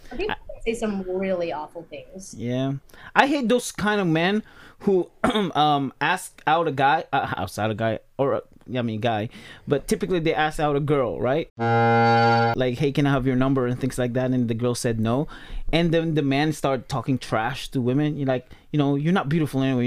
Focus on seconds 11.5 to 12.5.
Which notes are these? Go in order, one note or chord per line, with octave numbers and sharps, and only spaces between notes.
A#2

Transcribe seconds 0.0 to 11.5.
some people say some really awful things. Yeah. I hate those kind of men who um ask out a guy uh, outside a guy or uh, yeah, I mean guy, but typically they ask out a girl, right?